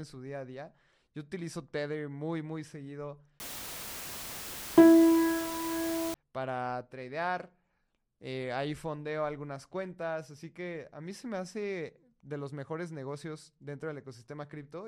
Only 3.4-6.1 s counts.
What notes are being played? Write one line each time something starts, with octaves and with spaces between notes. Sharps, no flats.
E4